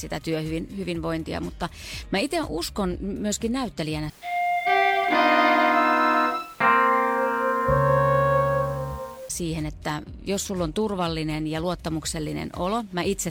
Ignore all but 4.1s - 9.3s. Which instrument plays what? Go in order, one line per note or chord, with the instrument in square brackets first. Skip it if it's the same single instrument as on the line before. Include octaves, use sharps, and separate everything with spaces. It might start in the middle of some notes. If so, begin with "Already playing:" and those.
[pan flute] F5
[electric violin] G4
[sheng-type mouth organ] B3 D#4 F4 [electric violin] D4 D#5
[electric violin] E6
[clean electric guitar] A#3 C4 [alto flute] C5
[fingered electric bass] C#2 [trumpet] C#5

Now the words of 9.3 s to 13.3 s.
siihen, että jos sulla on turvallinen ja luottamuksellinen olo, mä itse